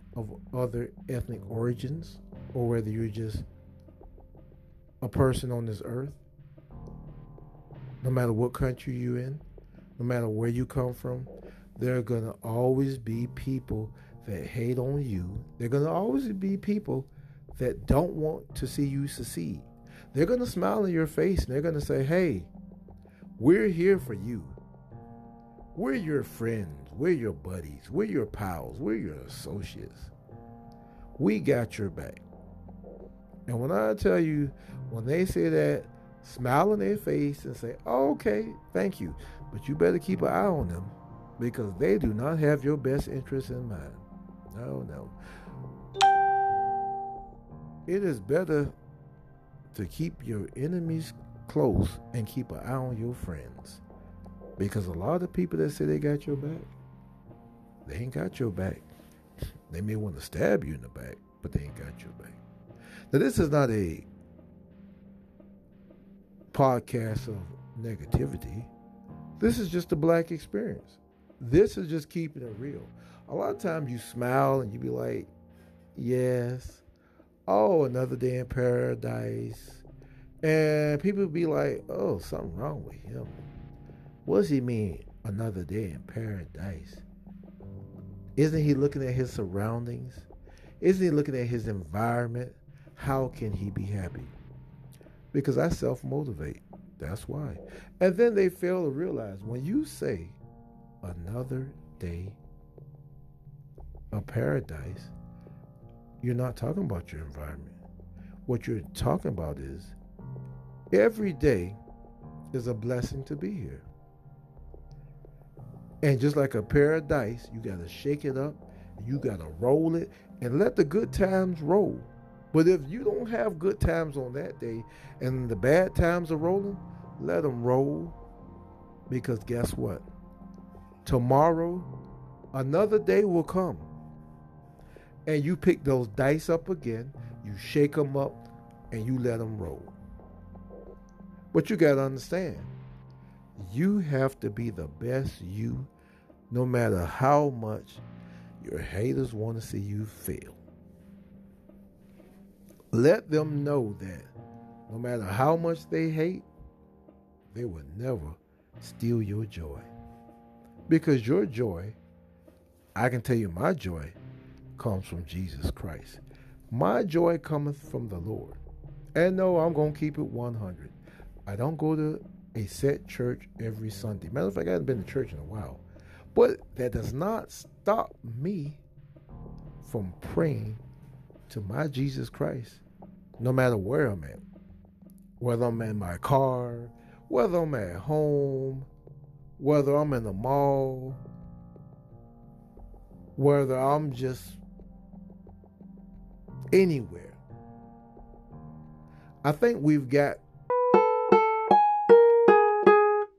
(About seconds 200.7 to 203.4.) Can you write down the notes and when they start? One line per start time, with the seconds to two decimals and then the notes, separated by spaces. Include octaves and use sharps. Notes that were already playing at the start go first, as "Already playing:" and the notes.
Already playing: B4
200.94 A4
201.32 A4
201.71 G#5
202.09 A#4
202.48 G#4
202.86 G#4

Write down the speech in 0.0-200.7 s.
of other ethnic origins or whether you're just a person on this earth, no matter what country you're in, no matter where you come from, there are going to always be people that hate on you. There are going to always be people that don't want to see you succeed. They're going to smile in your face and they're going to say, hey, we're here for you. We're your friends. We're your buddies. We're your pals. We're your associates. We got your back. And when I tell you, when they say that, smile in their face and say, oh, okay, thank you. But you better keep an eye on them because they do not have your best interest in mind. No, no. It is better to keep your enemies close and keep an eye on your friends. Because a lot of people that say they got your back, they ain't got your back. They may want to stab you in the back, but they ain't got your back. Now, this is not a podcast of negativity. This is just a black experience. This is just keeping it real. A lot of times you smile and you be like, yes, oh, another day in paradise. And people be like, oh, something wrong with him. What does he mean, another day in paradise? Isn't he looking at his surroundings? Isn't he looking at his environment? How can he be happy? Because I self motivate. That's why. And then they fail to realize when you say another day of paradise, you're not talking about your environment. What you're talking about is every day is a blessing to be here. And just like a pair of dice, you got to shake it up, you got to roll it, and let the good times roll. But if you don't have good times on that day and the bad times are rolling, let them roll. Because guess what? Tomorrow, another day will come. And you pick those dice up again, you shake them up, and you let them roll. But you got to understand, you have to be the best you, no matter how much your haters want to see you fail. Let them know that no matter how much they hate, they will never steal your joy. Because your joy, I can tell you my joy, comes from Jesus Christ. My joy cometh from the Lord. And no, I'm going to keep it 100. I don't go to a set church every Sunday. Matter of fact, I haven't been to church in a while. But that does not stop me from praying to my Jesus Christ, no matter where I'm at. Whether I'm in my car, whether I'm at home, whether I'm in the mall, whether I'm just anywhere. I think we've got